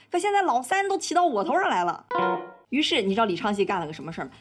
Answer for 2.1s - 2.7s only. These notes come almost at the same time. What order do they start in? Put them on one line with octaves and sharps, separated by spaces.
B4 F4 F#3 A#4